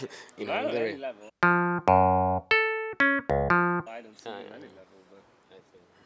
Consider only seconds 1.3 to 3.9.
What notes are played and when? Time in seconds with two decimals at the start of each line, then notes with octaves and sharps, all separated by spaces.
1.43 F3
1.88 F#2
2.51 A4
3.00 C#4
3.30 C#2
3.50 F3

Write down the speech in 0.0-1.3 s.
in Not on Hungary. any level.